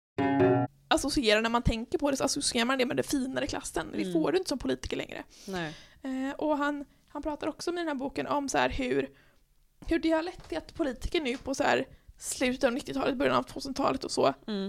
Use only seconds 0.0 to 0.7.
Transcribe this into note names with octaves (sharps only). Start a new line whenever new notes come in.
C#3
B2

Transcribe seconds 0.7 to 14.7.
associerar när man tänker på det så associerar man det med den finare klassen. Det Mm. får du inte som politiker längre. Nej. Eh, och han, han pratar också med den här boken om så här hur, hur det har lett till att politiker nu på så här slutet av 90-talet, början av 2000-talet och så, Mm.